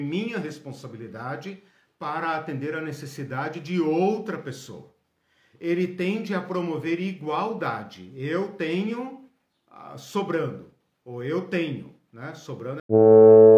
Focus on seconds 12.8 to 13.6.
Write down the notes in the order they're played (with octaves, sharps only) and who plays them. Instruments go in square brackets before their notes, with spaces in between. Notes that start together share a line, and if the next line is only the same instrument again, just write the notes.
[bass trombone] A2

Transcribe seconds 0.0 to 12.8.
minha responsabilidade para atender a necessidade de outra pessoa. Ele tende a promover igualdade. Eu tenho sobrando, ou eu tenho, né? Sobrando